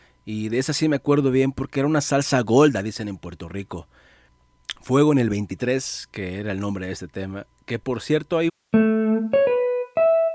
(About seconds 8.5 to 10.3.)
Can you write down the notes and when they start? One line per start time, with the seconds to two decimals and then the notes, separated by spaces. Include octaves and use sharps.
8.74 A3
9.33 C#5
9.47 B4
9.97 E5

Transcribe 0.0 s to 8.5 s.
y de esa sí me acuerdo bien porque era una salsa golda, dicen en Puerto Rico. Fuego en el 23, que era el nombre de este tema, que por cierto ahí